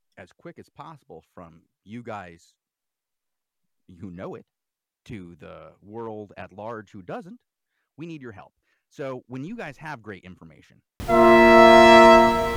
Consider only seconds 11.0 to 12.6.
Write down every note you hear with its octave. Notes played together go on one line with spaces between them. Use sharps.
A#3 F4 E5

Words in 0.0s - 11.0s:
as quick as possible from you guys who know it to the world at large who doesn't, we need your help. So when you guys have great information,